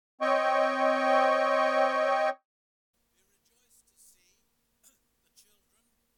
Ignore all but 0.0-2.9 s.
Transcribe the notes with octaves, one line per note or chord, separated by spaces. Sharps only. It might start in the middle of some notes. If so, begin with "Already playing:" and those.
C4 C#5 D#5 G5 C#6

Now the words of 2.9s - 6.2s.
we rejoiced to see the children